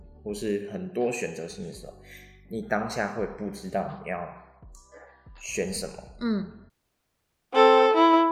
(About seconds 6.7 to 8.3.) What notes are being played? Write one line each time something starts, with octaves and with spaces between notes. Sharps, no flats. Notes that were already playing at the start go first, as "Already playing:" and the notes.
C4 A4
E4